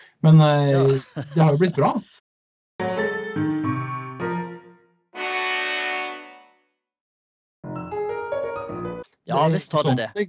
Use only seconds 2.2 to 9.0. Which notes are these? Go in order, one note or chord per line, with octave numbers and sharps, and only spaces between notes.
F#3
G#3 A4 A6
D#3
C3 C#6
F3 A#4
F#3 A3 B3 D4 F#4
F1
E6
G#4
A#4
C#5
A#4
D#6
A#1
B4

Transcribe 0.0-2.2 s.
Men ja. det har jo blitt bra.